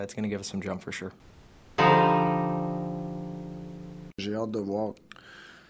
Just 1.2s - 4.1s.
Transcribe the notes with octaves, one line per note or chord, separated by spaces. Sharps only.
D3 F3 G3 D#4